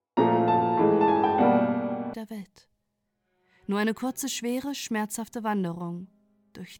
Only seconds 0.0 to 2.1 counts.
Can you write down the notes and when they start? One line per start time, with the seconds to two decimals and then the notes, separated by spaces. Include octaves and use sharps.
0.17 A#2 F3 A3 A#5
0.48 A5
0.77 A2 E3 G#3
1.01 A5
1.08 G#5
1.23 G5
1.38 B2 G3 A#3 F#5